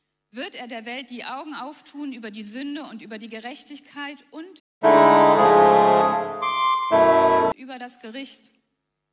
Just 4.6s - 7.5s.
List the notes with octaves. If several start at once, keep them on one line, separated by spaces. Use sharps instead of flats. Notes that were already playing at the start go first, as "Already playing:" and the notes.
D3 G#3 A3 D#4 E4
G#2 C#3 F3 G#3 A3 G#4
C6 D6
F#2 B2 A3 E4